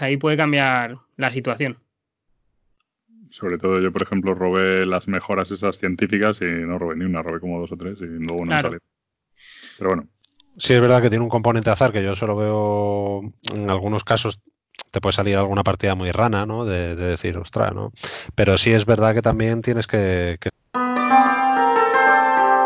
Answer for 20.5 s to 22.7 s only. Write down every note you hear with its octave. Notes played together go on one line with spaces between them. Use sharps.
B3
D5
C4
F5
A#4
A4
C5
D5
G4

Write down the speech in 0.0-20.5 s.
ahí puede cambiar la situación. Sobre todo yo, por ejemplo, robé las mejoras esas científicas y no robé ni una, robé como dos o tres y luego no claro. salió. Pero bueno, Sí, es verdad que tiene un componente azar que yo solo veo en algunos casos te puede salir alguna partida muy rana, ¿no? De, de decir, ostras, ¿no? Pero sí es verdad que también tienes que, que